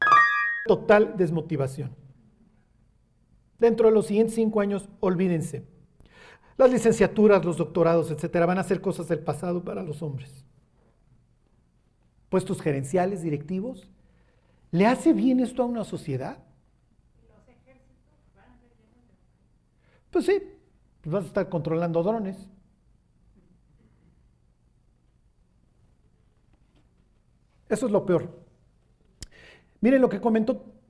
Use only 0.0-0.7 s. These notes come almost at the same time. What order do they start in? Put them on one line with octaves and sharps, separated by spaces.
G#6 D#6 D6 A#6